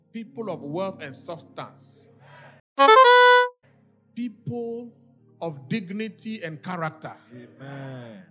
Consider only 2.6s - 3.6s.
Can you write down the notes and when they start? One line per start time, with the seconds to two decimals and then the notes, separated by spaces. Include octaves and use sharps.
2.80 C#4
2.88 A4
2.96 C5
3.04 B4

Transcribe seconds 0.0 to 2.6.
People of wealth and substance.